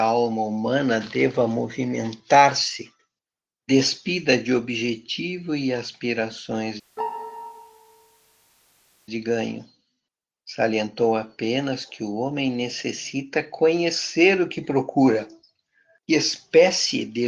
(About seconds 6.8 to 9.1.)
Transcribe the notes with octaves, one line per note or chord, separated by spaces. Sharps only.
A4 A5 A#5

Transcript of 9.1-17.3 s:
de ganho. Salientou apenas que o homem necessita conhecer o que procura, que espécie de